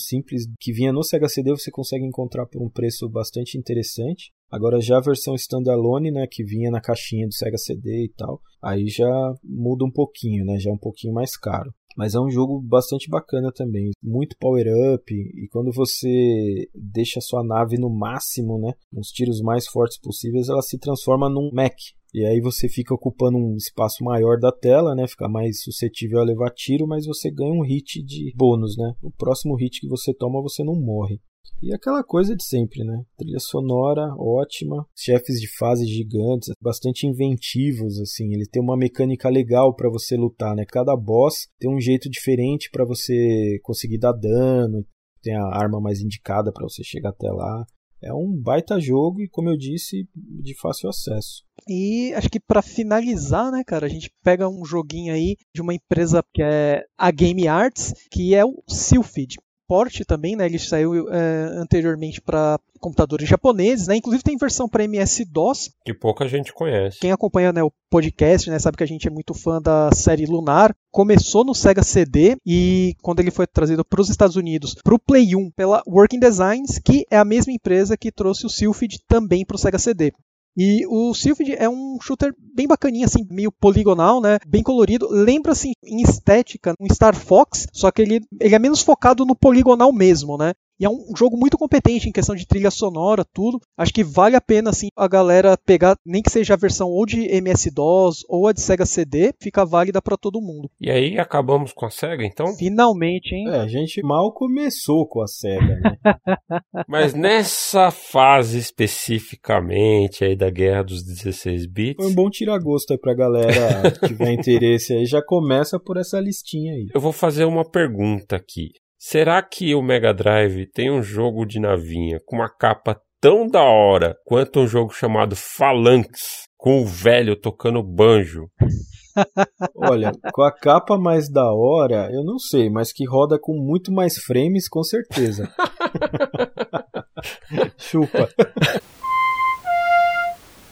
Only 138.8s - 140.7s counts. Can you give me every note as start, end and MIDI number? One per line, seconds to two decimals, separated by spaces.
139.02 139.54 84
139.65 140.28 77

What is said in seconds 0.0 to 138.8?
simples que vinha no Sega CD você consegue encontrar por um preço bastante interessante. Agora já a versão standalone, né, que vinha na caixinha do Sega CD e tal, aí já muda um pouquinho, né, já é um pouquinho mais caro. Mas é um jogo bastante bacana também, muito power up e quando você deixa a sua nave no máximo, né, nos tiros mais fortes possíveis, ela se transforma num mech. E aí você fica ocupando um espaço maior da tela, né? Fica mais suscetível a levar tiro, mas você ganha um hit de bônus, né? O próximo hit que você toma, você não morre. E aquela coisa de sempre, né? Trilha sonora ótima, chefes de fase gigantes, bastante inventivos, assim. Ele tem uma mecânica legal para você lutar, né? Cada boss tem um jeito diferente para você conseguir dar dano, tem a arma mais indicada para você chegar até lá. É um baita jogo e, como eu disse, de fácil acesso. E acho que para finalizar, né, cara, a gente pega um joguinho aí de uma empresa que é a Game Arts, que é o Sylphid porte também, né? Ele saiu é, anteriormente para computadores japoneses, né? Inclusive tem versão para MS-DOS. Que pouca gente conhece. Quem acompanha né, o podcast, né, sabe que a gente é muito fã da série Lunar. Começou no Sega CD e quando ele foi trazido para os Estados Unidos, para o Play 1 pela Working Designs, que é a mesma empresa que trouxe o Sylphid também para o Sega CD. E o Sylphid é um shooter bem bacaninha, assim, meio poligonal, né? Bem colorido. Lembra, assim, em estética, um Star Fox, só que ele, ele é menos focado no poligonal mesmo, né? E é um jogo muito competente em questão de trilha sonora, tudo. Acho que vale a pena, assim, a galera pegar, nem que seja a versão ou de MS-DOS ou a de Sega CD, fica válida para todo mundo. E aí acabamos com a Sega, então? Finalmente, hein? É, a gente mal começou com a Sega, né? Mas nessa fase especificamente aí da Guerra dos 16 bits. Foi um bom tira-gosto aí pra galera que tiver interesse aí. Já começa por essa listinha aí. Eu vou fazer uma pergunta aqui. Será que o Mega Drive tem um jogo de navinha com uma capa tão da hora quanto um jogo chamado Phalanx, com o velho tocando banjo? Olha, com a capa mais da hora, eu não sei, mas que roda com muito mais frames, com certeza. Chupa.